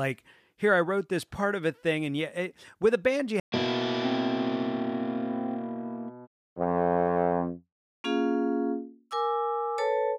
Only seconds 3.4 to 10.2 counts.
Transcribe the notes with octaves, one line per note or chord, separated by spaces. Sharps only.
B2 A#3 E4
C4
F2
A#3 C#4 F4 G#4 F5
A#4 G#5 D6 E6
A4 B4 C#5 A5